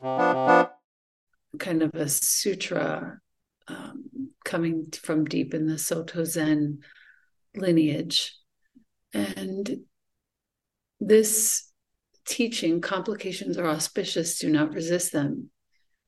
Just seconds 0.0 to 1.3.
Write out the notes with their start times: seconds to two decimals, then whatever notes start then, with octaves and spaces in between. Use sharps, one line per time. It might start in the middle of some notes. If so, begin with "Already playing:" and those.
0.03 C3
0.17 F3 B3 D4
0.32 C3
0.46 F3 B3 D4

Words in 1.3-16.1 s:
kind of a sutra um, coming from deep in the Soto Zen lineage. And this teaching, complications are auspicious, do not resist them,